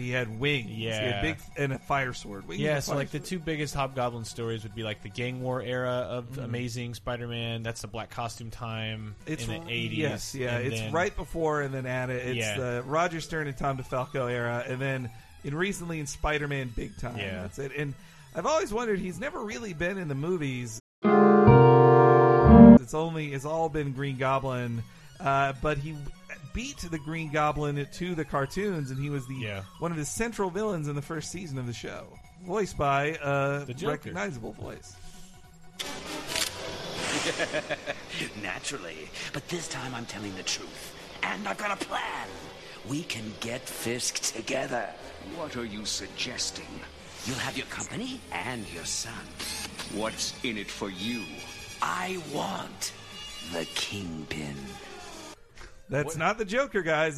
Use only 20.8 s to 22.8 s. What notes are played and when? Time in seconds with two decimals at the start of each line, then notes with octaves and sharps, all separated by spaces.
21.05 D3 G#3 F4 G4
21.47 C3 A#4
22.42 D2 G3 A#3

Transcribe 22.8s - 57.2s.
It's only it's all been Green Goblin. Uh, but he beat the Green Goblin to the cartoons, and he was the one of the central villains in the first season of the show, voiced by a The Joker. recognizable voice. Naturally. But this time I'm telling the truth. And I've got a plan. We can get Fisk together. What are you suggesting? You'll have your company and your son. What's in it for you? I want the Kingpin. That's What- not the Joker, guys.